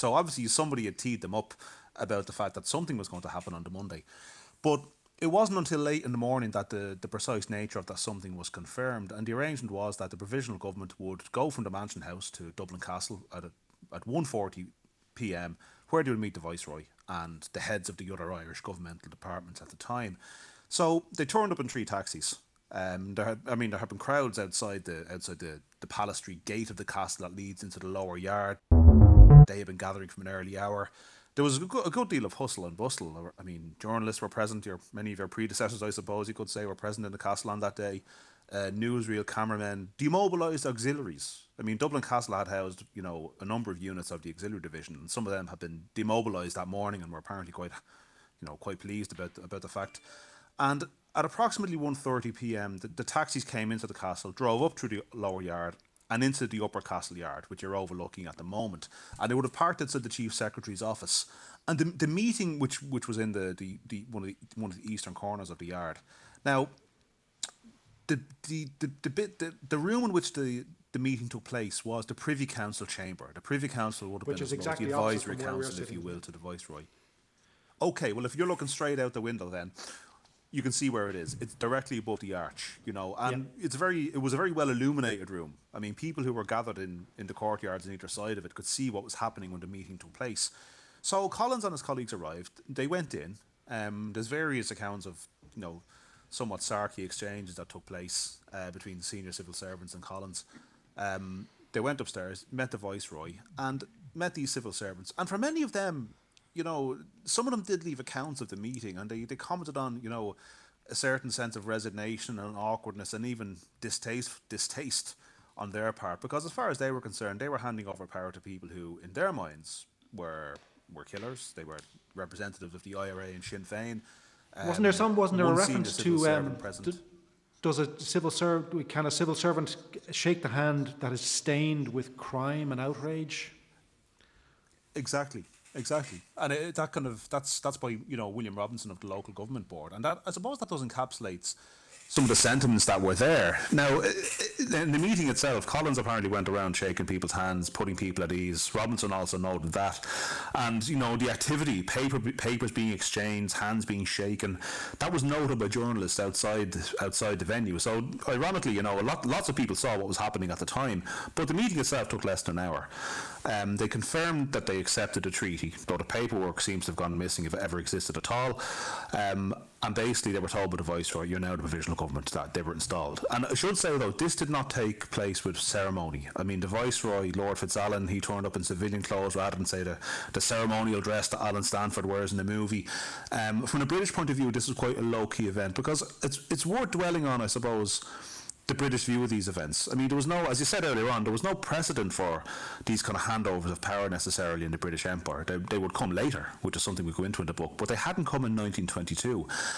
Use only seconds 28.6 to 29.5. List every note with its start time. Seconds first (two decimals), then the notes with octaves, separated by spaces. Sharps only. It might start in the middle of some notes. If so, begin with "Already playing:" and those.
28.72 E2
28.87 D2
29.01 G#2
29.16 G#1
29.30 D3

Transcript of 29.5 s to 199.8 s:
They had been gathering from an early hour there was a good, a good, deal of hustle and bustle. I mean, journalists were present. Your many of your predecessors, I suppose you could say, were present in the castle on that day. Uh, newsreel cameramen, demobilised auxiliaries. I mean, Dublin Castle had housed, you know, a number of units of the auxiliary division, and some of them had been demobilised that morning and were apparently quite, you know, quite pleased about about the fact. And at approximately 1.30 p.m., the, the taxis came into the castle, drove up through the lower yard, and into the upper castle yard, which you're overlooking at the moment. And they would have parked outside the chief secretary's office. And the, the meeting, which which was in the, the, the one of the one of the eastern corners of the yard. Now, the the the, the bit the, the room in which the the meeting took place was the Privy Council chamber. The Privy Council would have which been exactly the advisory council, if you will, to the Viceroy. Okay, well, if you're looking straight out the window, then you can see where it is. It's directly above the arch, you know, and it's very. It was a very well illuminated room. I mean, people who were gathered in in the courtyards on either side of it could see what was happening when the meeting took place. So Collins and his colleagues arrived. They went in. Um, there's various accounts of you know somewhat sarky exchanges that took place uh, between the senior civil servants and Collins. Um, they went upstairs, met the viceroy, and met these civil servants. And for many of them, you know, some of them did leave accounts of the meeting and they, they commented on, you know, a certain sense of resignation and awkwardness and even distaste distaste on their part because as far as they were concerned they were handing over power to people who in their minds were were killers. They were representatives of the IRA and Sinn Féin. Um, wasn't there some wasn't there a reference to um, does a civil servant can a civil servant shake the hand that is stained with crime and outrage? Exactly Exactly, and it, that kind of that's that's by you know William Robinson of the local government board, and that I suppose that does encapsulate some of the sentiments that were there. Now, in the meeting itself, Collins apparently went around shaking people's hands, putting people at ease. Robinson also noted that, and you know the activity, paper papers being exchanged, hands being shaken, that was noted by journalists outside outside the venue. So, ironically, you know, lot lots of people saw what was happening at the time, but the meeting itself took less than an hour. Um, they confirmed that they accepted the treaty, though the paperwork seems to have gone missing if it ever existed at all. Um, and basically, they were told by the Viceroy, you're now the provisional government, that they were installed. And I should say, though, this did not take place with ceremony. I mean, the Viceroy, Lord Fitzalan, he turned up in civilian clothes rather than, say, the, the ceremonial dress that Alan Stanford wears in the movie. Um, from a British point of view, this is quite a low key event because it's, it's worth dwelling on, I suppose the British view of these events. I mean, there was no, as you said earlier on, there was no precedent for these kind of handovers of power necessarily in the British Empire. They, they would come later, which is something we go into in the book, but they hadn't come in 1922.